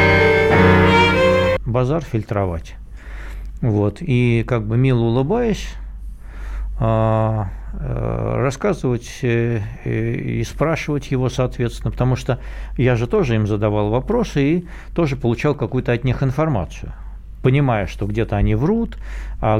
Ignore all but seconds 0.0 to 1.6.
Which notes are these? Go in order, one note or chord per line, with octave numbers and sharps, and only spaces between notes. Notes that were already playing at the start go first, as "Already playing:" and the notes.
Already playing: F#2 D#3 G3
A4
F#2 D#3 F#3
A#4
F#2 F#3 C5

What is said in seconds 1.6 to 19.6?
базар фильтровать. Вот. И как бы мило улыбаясь, рассказывать э, и спрашивать его, соответственно, потому что я же тоже им задавал вопросы и тоже получал какую-то от них информацию понимая, что где-то они врут, а